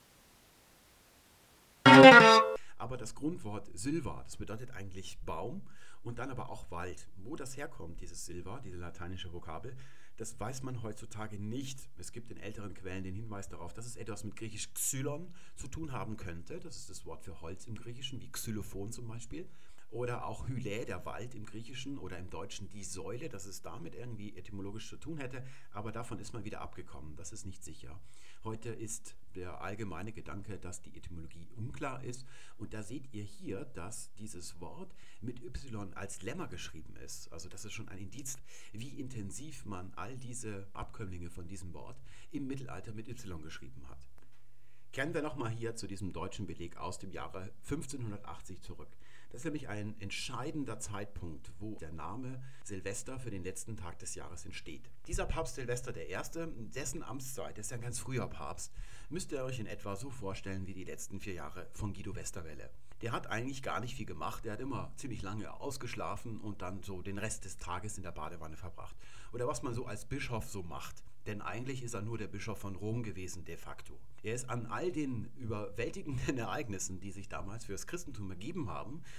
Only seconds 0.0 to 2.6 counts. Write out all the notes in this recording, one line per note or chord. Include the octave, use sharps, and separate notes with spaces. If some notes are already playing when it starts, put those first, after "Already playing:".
B2
C3
C4
A#3
A3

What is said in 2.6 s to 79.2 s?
Aber das Grundwort Silva, das bedeutet eigentlich Baum und dann aber auch Wald. Wo das herkommt, dieses Silva, diese lateinische Vokabel, das weiß man heutzutage nicht. Es gibt in älteren Quellen den Hinweis darauf, dass es etwas mit griechisch Xylon zu tun haben könnte. Das ist das Wort für Holz im Griechischen, wie Xylophon zum Beispiel. Oder auch Hylä, der Wald im Griechischen oder im Deutschen die Säule, dass es damit irgendwie etymologisch zu tun hätte. Aber davon ist man wieder abgekommen. Das ist nicht sicher. Heute ist der allgemeine Gedanke, dass die Etymologie unklar ist. Und da seht ihr hier, dass dieses Wort mit Y als Lemma geschrieben ist. Also das ist schon ein Indiz, wie intensiv man all diese Abkömmlinge von diesem Wort im Mittelalter mit Y geschrieben hat. Kehren wir nochmal hier zu diesem deutschen Beleg aus dem Jahre 1580 zurück. Das ist nämlich ein entscheidender Zeitpunkt, wo der Name Silvester für den letzten Tag des Jahres entsteht. Dieser Papst Silvester I., dessen Amtszeit, ist ja ein ganz früher Papst, müsst ihr euch in etwa so vorstellen wie die letzten vier Jahre von Guido Westerwelle. Der hat eigentlich gar nicht viel gemacht, der hat immer ziemlich lange ausgeschlafen und dann so den Rest des Tages in der Badewanne verbracht. Oder was man so als Bischof so macht denn eigentlich ist er nur der Bischof von Rom gewesen de facto. Er ist an all den überwältigenden Ereignissen, die sich damals für das Christentum ergeben haben,